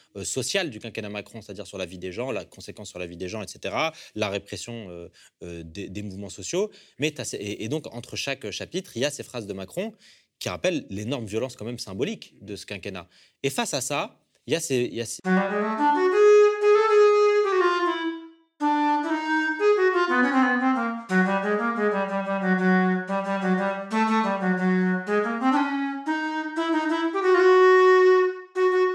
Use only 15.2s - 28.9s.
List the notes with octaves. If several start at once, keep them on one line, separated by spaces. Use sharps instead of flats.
F#3
G3
G#3
A3
D4
F#4
G#4
G#4
A4
G#4
G4
F#4
F4
E4
D4
E4
D#4
G#4
F#4
F4
B3
C#4
C4
B3
C4
A#3
F#3
G3
G#3
A#3
G#3
G3
G3
G3
F#3
F#3
G3
G3
F#3
G3
A3
A3
G3
F#3
F#3
G#3
A#3
C4
D4
C#4
D#4
E4
D#4
E4
G4
F#4
F4
F#4
F#4
F#4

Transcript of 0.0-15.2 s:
euh, sociale du quinquennat Macron, c'est-à-dire sur la vie des gens, la conséquence sur la vie des gens, etc., la répression euh, des, mouvements sociaux. Mais et, donc, entre chaque chapitre, il y a ces phrases de Macron qui rappellent l'énorme violence quand même symbolique de ce quinquennat. Et face à ça, il y, a ces,